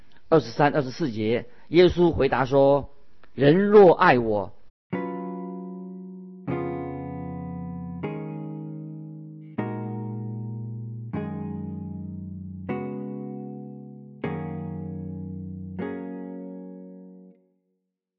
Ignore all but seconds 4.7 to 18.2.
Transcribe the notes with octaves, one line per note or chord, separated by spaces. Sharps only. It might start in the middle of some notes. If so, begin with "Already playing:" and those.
F#3 C#4 F4 B4
F2 C#3 F3 B3 F4
D#3 G#3 C#4 G#4
A#2 G#3 D#4 F#4 A#4
F#2 D#3 G#3 D#4 G#4
C#3 G#3 B3 F#4
F#2 D#3 A#3 C#4 G#4
F#3 A#3 C#4 G#4